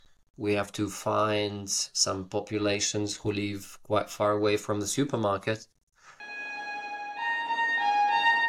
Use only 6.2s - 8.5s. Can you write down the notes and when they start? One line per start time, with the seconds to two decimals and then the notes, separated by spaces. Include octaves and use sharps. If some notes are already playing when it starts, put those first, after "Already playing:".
Already playing: G#5
7.18 A#5
7.49 A#5
7.79 G#5
8.11 A#5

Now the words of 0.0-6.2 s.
we have to find some populations who live quite far away from the supermarket.